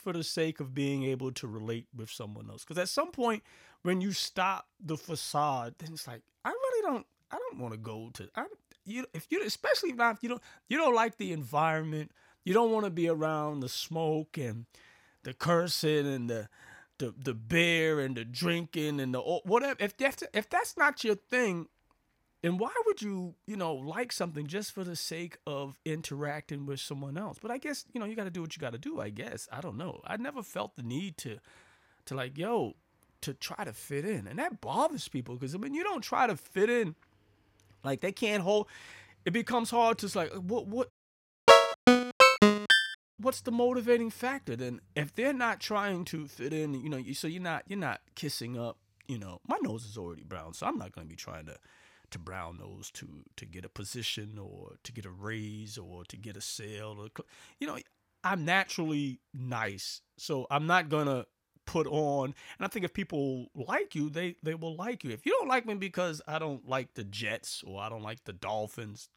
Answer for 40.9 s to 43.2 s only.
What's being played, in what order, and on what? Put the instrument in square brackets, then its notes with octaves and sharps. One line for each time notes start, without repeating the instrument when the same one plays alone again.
[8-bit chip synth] A#4 C#5 E5
B3
C5 E6 C#7
G#3
G6 A6